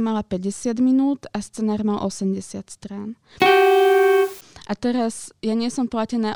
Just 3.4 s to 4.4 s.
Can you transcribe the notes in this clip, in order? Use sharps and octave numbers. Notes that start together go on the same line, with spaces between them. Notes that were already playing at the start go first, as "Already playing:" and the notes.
F#4 G4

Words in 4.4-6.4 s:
A teraz ja nie som platená